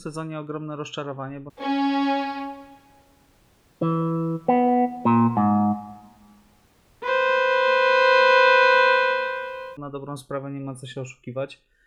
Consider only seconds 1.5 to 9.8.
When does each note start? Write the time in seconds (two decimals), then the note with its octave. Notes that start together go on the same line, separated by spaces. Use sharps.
1.62 C#4
3.82 E3
4.48 B3
5.05 A#2
5.37 G#2
7.03 B4 C5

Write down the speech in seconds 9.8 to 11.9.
na dobrą sprawę nie ma co się oszukiwać